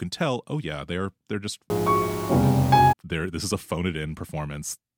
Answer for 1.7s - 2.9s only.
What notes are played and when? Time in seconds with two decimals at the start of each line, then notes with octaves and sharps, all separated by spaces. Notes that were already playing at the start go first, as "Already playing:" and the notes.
Already playing: A#1 G#2 F3
1.86 C#6
2.29 F1 E2 C#3 G3 C#4
2.72 G#5